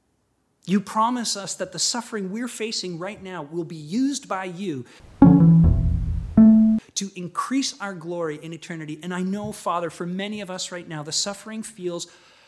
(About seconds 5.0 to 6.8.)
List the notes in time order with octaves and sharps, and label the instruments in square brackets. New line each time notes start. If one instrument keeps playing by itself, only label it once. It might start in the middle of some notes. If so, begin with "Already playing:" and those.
[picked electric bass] D3 F3 C#4
E3
D#1 G#1 E2
A3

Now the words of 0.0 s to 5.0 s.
You promise us that the suffering we're facing right now will be used by you